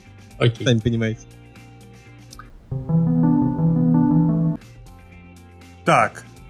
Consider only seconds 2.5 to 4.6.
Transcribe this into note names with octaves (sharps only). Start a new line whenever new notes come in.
C3
E3
B3
D4
C3
E3
B3
D4
E3
A3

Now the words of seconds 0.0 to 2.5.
окей. сами понимаете.